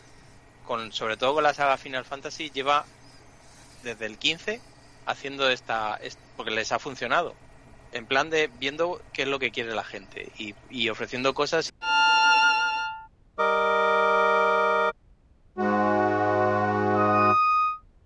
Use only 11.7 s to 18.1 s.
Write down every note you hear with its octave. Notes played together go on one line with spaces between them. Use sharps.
A5 F6
G3 A#4 D#5 D6
G#2 G#3 F#4
D#6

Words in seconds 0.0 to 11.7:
con, sobre todo con la saga Final Fantasy, lleva desde el 15 haciendo esta. est- porque les ha funcionado. En plan de viendo qué es lo que quiere la gente y, y ofreciendo cosas